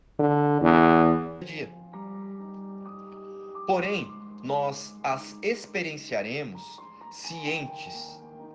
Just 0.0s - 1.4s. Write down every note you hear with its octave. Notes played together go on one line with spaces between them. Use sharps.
D3
E2